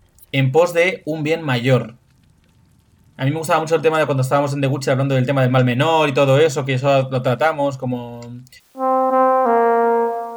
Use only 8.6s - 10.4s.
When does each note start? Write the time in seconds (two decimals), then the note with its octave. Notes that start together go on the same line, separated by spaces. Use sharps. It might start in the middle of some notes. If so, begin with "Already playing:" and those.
8.78 C4
9.11 C4
9.46 A#3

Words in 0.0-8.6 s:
en pos de un bien mayor. A mí me gustaba mucho el tema de cuando estábamos en The Witcher hablando del tema del mal menor y todo eso, que eso lo tratamos como